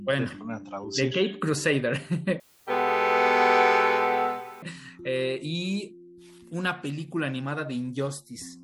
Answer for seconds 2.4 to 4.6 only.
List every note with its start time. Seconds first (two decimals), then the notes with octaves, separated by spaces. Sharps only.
2.68 B2 G#3 B3 G4 A4 F#5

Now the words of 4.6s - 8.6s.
Eh, y una película animada de Injustice.